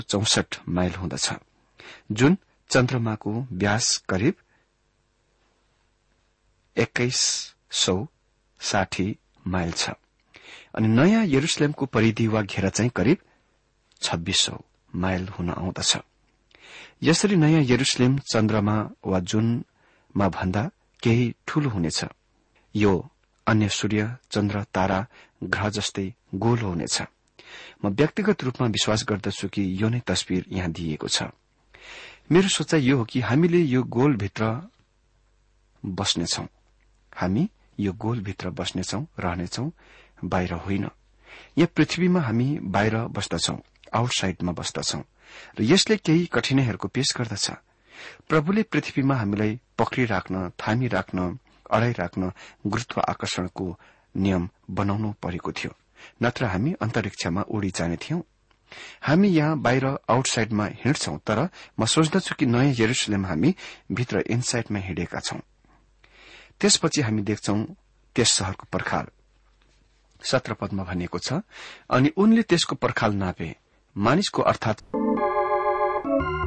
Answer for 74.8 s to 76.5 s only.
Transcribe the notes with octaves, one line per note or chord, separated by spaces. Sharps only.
A3 B3 D4 A4 C5
F#4 G#4 D5 G#5 C6
C#4 D#4 C#5 E5
D#2 F#4 C6 F6